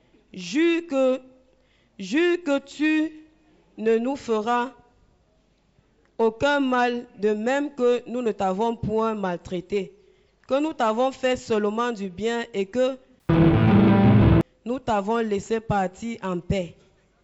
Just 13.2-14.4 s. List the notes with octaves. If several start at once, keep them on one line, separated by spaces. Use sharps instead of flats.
G1 E3
A2
A2 G3
G3
A2 C3 G3 G#3
F#1 C#2 G#2 E3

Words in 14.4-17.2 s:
nous t'avons laissé partir en paix.